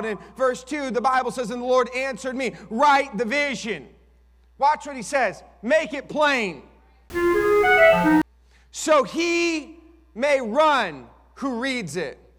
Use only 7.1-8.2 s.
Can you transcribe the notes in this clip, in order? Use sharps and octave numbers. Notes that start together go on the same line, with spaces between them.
F4
G#4
F#5
E5
F3
D#4